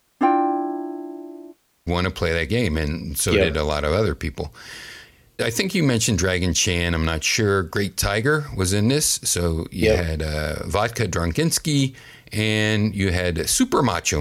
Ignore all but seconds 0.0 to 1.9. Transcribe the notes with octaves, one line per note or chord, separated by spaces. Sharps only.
D4 E4 F4 G5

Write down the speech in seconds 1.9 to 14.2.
want to play that game. And so Yeah. did a lot of other people. I think you mentioned Dragon Chan. I'm not sure. Great Tiger was in this. So you Yep. had uh, Vodka Drunkenski and you had Super Macho